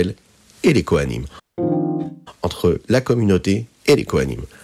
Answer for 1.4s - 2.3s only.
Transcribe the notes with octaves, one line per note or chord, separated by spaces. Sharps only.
D#3 F3 C4 D4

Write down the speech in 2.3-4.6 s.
entre la communauté et les Kohanim,